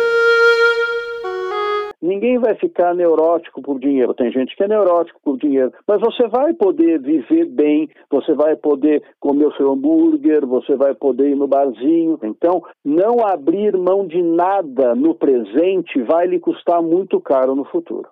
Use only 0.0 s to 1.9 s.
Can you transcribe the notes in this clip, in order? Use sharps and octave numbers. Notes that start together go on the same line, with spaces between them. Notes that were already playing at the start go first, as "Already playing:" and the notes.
Already playing: A#4
F#4
G#4